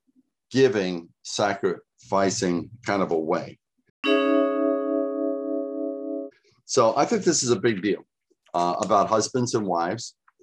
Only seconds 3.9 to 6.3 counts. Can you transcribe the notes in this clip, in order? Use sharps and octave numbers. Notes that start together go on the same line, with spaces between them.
C#4 D#4 G#4 C#5 E5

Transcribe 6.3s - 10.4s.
So I think this is a big deal uh, about husbands and wives.